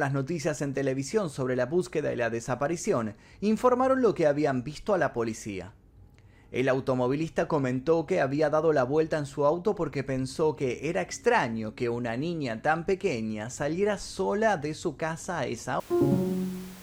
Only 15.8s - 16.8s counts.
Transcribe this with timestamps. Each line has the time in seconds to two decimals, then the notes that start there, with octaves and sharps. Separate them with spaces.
15.90 F4
16.01 C#3
16.11 F#3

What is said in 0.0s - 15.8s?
las noticias en televisión sobre la búsqueda y la desaparición, informaron lo que habían visto a la policía. El automovilista comentó que había dado la vuelta en su auto porque pensó que era extraño que una niña tan pequeña saliera sola de su casa a esa